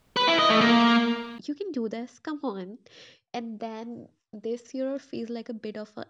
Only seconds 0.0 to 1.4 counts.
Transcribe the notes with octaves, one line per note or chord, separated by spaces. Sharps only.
B4
E4
D#5
A3
A#3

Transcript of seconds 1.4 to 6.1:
you can do this, come on. And then this year feels like a bit of an